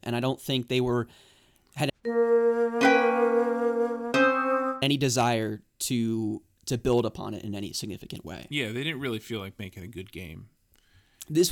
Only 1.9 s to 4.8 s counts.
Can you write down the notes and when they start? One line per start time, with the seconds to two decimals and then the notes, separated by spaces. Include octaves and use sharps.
2.05 A#3 A#4
2.81 C#4 B4 G5
4.14 C4 C#4 C5 D#6 E6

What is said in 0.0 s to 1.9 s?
and I don't think they were had